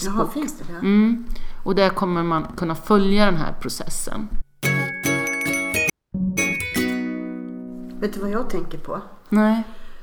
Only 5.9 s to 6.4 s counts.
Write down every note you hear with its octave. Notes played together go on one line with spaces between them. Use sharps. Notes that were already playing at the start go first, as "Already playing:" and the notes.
F#3